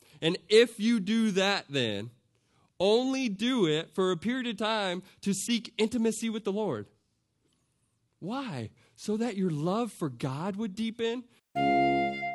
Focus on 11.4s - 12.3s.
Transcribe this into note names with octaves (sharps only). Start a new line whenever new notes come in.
C#2 F5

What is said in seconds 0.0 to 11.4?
And if you do that, then only do it for a period of time to seek intimacy with the Lord. Why? So that your love for God would deepen.